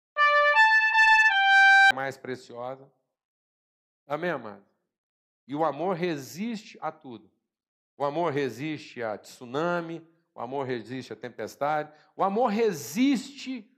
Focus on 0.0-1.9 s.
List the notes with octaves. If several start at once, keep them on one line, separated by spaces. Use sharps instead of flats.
D5
A5
A5
G5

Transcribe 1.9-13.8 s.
mais preciosa. Amém, amado? E o amor resiste a tudo. O amor resiste a tsunami, o amor resiste a tempestade, o amor resiste